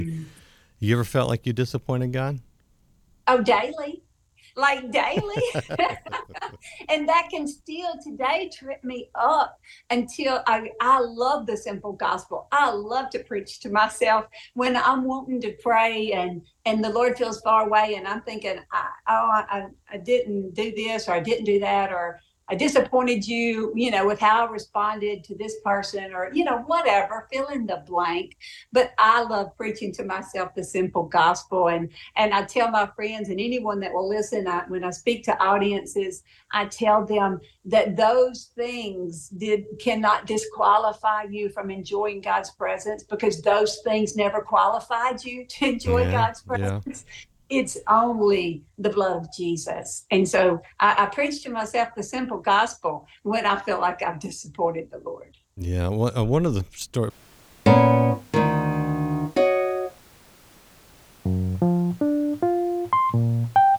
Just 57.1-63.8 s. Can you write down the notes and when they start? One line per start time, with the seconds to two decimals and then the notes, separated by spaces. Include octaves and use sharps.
57.66 A#2 B3 C#4
58.34 D2 D#3
59.36 F#4 C#5 D#5
61.25 F#2
61.62 F3
62.01 D4
62.43 F4
62.93 C6
63.14 A#2
63.56 G5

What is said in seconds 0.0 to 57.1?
Mm-hmm. You ever felt like you disappointed God? Oh, daily like daily. and that can still today trip me up until I, I love the simple gospel. I love to preach to myself when I'm wanting to pray and, and the Lord feels far away and I'm thinking, I, oh, I, I didn't do this or I didn't do that or I disappointed you, you know, with how I responded to this person or, you know, whatever, fill in the blank. But I love preaching to myself the simple gospel. And, and I tell my friends and anyone that will listen, I, when I speak to audiences, I tell them that those things did cannot disqualify you from enjoying God's presence because those things never qualified you to enjoy yeah, God's presence. Yeah it's only the blood of Jesus. And so I, I, preach to myself the simple gospel when I feel like I've disappointed the Lord. Yeah, uh, one of the story.